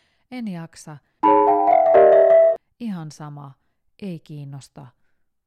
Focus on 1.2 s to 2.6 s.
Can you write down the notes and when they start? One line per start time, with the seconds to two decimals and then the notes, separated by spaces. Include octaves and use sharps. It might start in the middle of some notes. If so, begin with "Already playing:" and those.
1.23 D#4 G#4 C#5 A5 B5
1.47 F5 G5
1.67 F5
1.71 E5 F#5
1.86 E5
1.94 G4 A#4 D5 D#5 F5
2.12 E5
2.30 E5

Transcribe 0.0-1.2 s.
En jaksa,